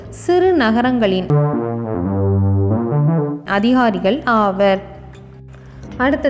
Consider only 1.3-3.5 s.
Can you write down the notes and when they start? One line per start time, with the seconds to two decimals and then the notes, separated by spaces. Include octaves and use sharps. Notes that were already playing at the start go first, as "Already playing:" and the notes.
Already playing: D3
1.53 A#2
1.84 A2
1.94 F2
2.05 G2
2.70 A2
2.77 A#2
2.92 D3
3.08 E3
3.18 D3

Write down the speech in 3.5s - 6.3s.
அதிகாரிகள் ஆவர். அடுத்த